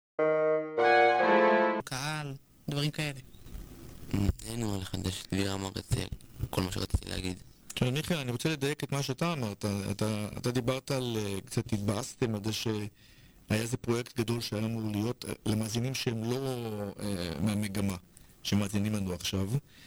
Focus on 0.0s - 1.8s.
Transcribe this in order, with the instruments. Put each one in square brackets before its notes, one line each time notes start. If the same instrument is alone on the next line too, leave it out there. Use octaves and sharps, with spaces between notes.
[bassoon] D#3
[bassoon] A#2 [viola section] F#5 G#5
[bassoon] F3 [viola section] G#3 A3 E4